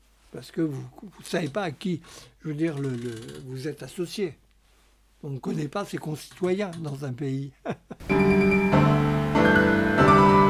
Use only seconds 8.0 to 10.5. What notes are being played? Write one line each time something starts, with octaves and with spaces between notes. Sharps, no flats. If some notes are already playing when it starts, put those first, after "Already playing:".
F#2 D3 G3 D7
D7
D7
D7
D7
D2 D3 A3 C4
G2 E3 A3 D4
G6
F#6
D2 C3 G3 D4 E6
D6
B5
B5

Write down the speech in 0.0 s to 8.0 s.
Parce que vous ne savez pas à qui, je veux dire, vous êtes associé. On ne connaît pas ses concitoyens dans un pays,